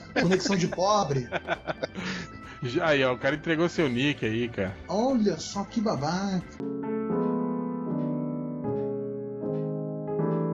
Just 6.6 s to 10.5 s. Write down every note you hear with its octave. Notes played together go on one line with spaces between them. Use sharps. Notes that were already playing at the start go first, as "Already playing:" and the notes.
Already playing: C#3 F#3 A3
A3 A4
F3 G#3 B3
D#3 F#3 B3 D4
B2 G#3 C#4 G#4
D#3 G#3 C4 D#4
G#4
E3 G3 A3 D4 G4